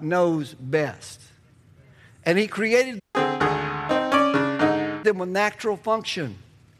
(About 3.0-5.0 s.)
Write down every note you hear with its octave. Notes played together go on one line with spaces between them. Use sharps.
D3 C4 G#4
G#1 D2 D3 G#4
C4 D#4
C#4 D5
C#3 D4
G#2 D3 D#4